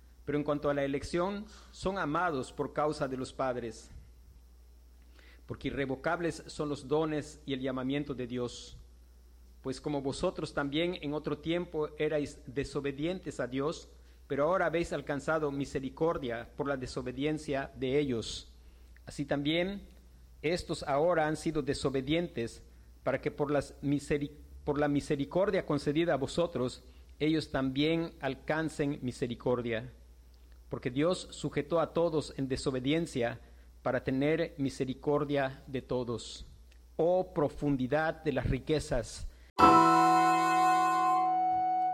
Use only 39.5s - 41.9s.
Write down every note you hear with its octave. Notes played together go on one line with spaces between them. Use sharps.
E3 F#4 F#5 B5 C6 E6